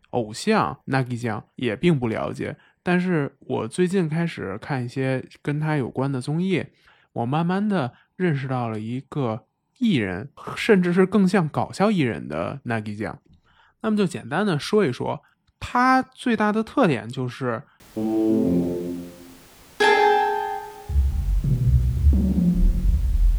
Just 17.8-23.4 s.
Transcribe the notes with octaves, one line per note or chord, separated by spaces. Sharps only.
A2
C3
F2
G#4 G5 A5
C2
F#1
B2
B1
C#2
F#3
F3
D1
F#1
A#1
E1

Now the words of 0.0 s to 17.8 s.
偶像 Nagi 酱也并不了解，但是我最近开始看一些跟他有关的综艺，我慢慢的认识到了一个 艺人，甚至是更像搞笑艺人的 Nagi 酱。那么就简单的说一说，他最大的特点就是